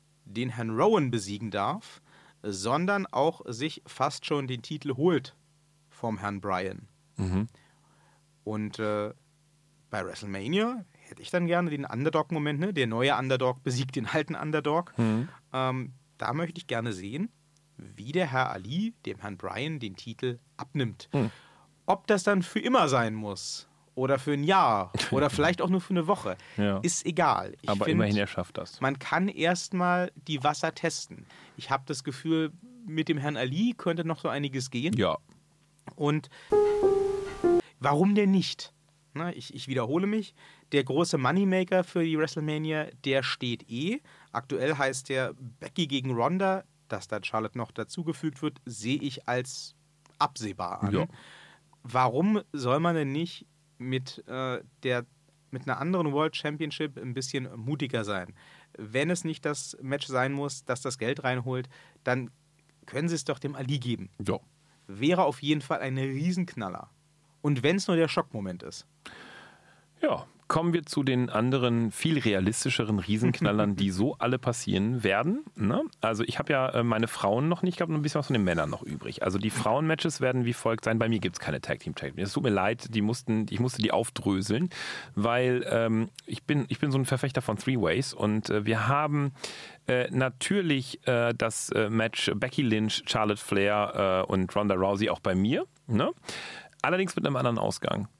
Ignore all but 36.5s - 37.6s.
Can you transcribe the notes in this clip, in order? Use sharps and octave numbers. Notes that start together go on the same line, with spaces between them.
G#4
G4
F4